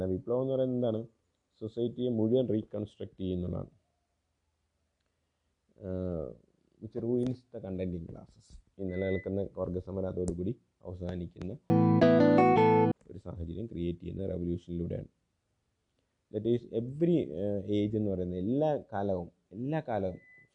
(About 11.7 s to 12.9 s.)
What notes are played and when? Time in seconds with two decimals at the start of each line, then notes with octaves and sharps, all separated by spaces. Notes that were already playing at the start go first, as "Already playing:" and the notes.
Already playing: A2 E3 B3
12.02 A2 E3 B3 E4
12.20 D4
12.38 F#4
12.56 A2 E3 B3 A4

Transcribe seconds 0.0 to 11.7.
വിപ്ലവം എന്ന് പറയുന്നത് എന്താണ്? സൊസൈറ്റിയെ മുഴുവൻ റീകൺസ്ട്രക്റ്റ് ചെയ്യുന്നതാണ്. Which ruins the contending classes ഈ നിലനിൽക്കുന്ന വർഗസമരം അതോടുകൂടി അവസാനിക്കുന്ന